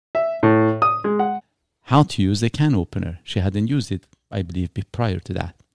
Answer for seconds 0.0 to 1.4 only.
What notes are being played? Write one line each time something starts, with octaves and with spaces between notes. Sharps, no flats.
E5
A2
D#6
G#3
F#5